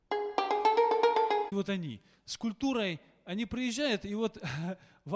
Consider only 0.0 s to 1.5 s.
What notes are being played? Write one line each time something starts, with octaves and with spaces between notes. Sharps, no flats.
G#4
G4
G#4
A4
A#4
A4
A#4
A4
G#4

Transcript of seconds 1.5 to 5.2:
и вот они. С культурой они приезжают, и вот в